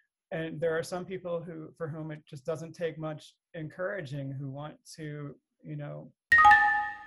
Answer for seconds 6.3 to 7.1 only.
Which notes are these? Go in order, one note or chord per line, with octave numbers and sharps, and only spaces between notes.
A#6
D#6
G#5
A6